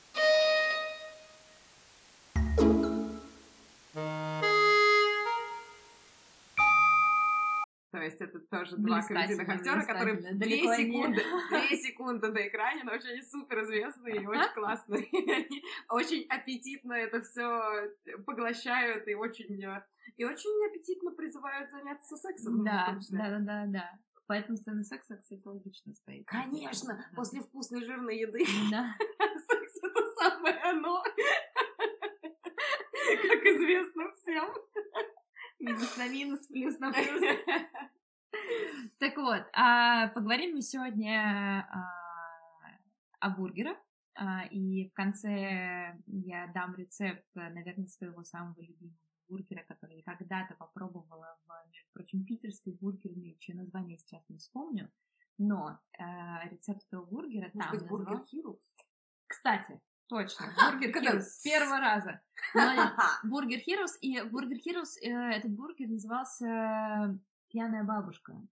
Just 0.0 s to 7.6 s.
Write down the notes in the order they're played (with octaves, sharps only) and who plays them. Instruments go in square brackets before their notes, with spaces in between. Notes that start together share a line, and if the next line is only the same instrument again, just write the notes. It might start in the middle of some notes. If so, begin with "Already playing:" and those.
[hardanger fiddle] D#5
[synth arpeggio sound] D2 A#6
A3 C#4 E4 G#4 A4
E6
[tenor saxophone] D#3
G#4
A#4
[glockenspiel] G#5 D#6 D7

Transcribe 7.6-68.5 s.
То есть это тоже два кредитных актера, которые две секунды, две секунды на экране, но очень супер известные и очень классные. Они очень аппетитно это все поглощают и очень, э, и очень аппетитно призывают заняться сексом. Да, да, да, да, да. Поэтому сцена секса, кстати, логично стоит. Конечно, да. после вкусной жирной еды. Да. Секс это самое оно. Как известно всем. Минус на минус, плюс на плюс. Так вот, а, поговорим мы сегодня а, о бургерах. А, и в конце я дам рецепт, наверное, своего самого любимого бургера, который я когда-то попробовала в, между прочим, питерской бургерной, чье название сейчас не вспомню, но э, рецепт этого бургера Может там быть, Burger Heroes? Кстати, точно, Burger Heroes с первого раза. Burger Heroes, и Burger Heroes, э, этот бургер назывался пьяная бабушка.